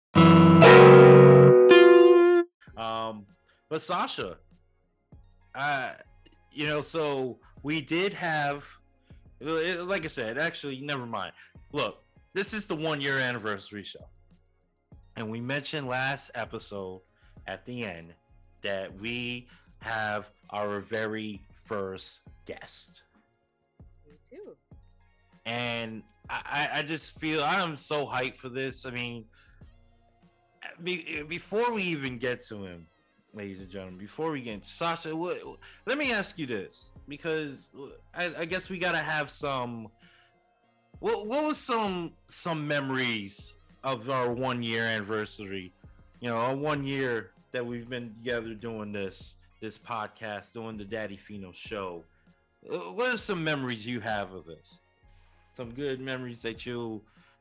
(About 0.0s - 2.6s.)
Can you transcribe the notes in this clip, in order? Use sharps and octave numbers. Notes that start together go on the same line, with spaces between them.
F#2 E3
C#3 F#3 F#4 A#4 B4 E5
F4